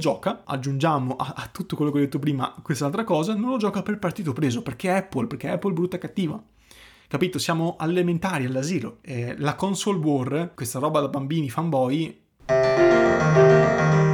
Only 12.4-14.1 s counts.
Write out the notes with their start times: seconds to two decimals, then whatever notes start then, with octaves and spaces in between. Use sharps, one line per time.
12.49 C3
12.64 D4
12.77 C3 F4
12.91 A#3
13.06 F2
13.20 D#3
13.35 C3 G4
13.50 A#3
13.63 F2
13.78 D#3
13.92 G3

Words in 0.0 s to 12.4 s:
gioca, aggiungiamo a, a tutto quello che ho detto prima quest'altra cosa, non lo gioca per partito preso, perché Apple, perché Apple brutta e cattiva. Capito? Siamo elementari all'asilo. Eh, la console war, questa roba da bambini fanboy,